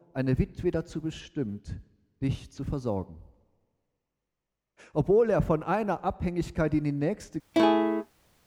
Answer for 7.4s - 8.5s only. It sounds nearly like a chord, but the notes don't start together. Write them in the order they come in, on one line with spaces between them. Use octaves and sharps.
E4 A3 G#4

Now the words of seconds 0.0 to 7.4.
eine Witwe dazu bestimmt, dich zu versorgen. Obwohl er von einer Abhängigkeit in die nächste